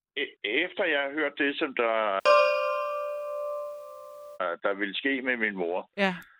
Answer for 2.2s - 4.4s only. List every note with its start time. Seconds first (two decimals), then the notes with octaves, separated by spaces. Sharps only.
2.25 C5 D5 C6 D6